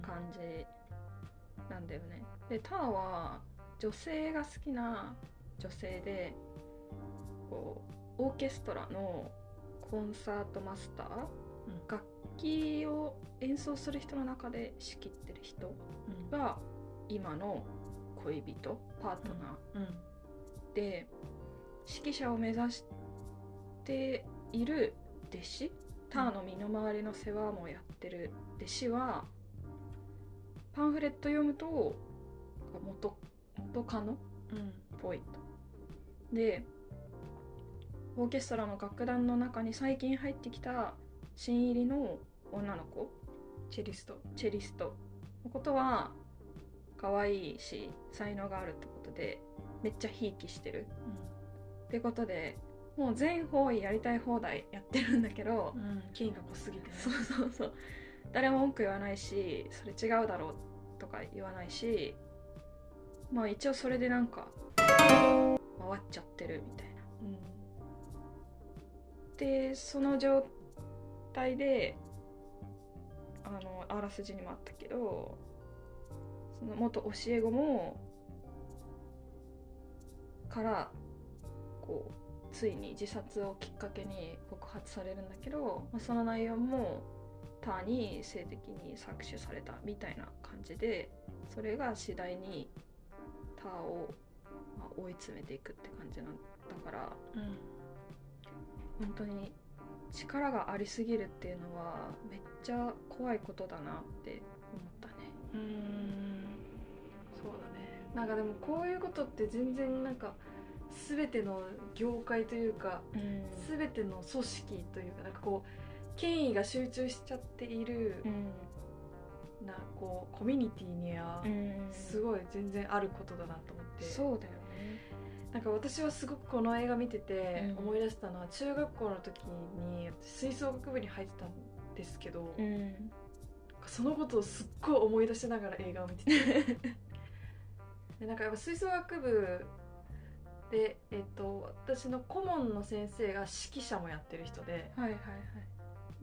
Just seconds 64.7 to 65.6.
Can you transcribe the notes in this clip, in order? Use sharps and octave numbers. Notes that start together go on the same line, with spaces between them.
E5
C#5
D#4
C4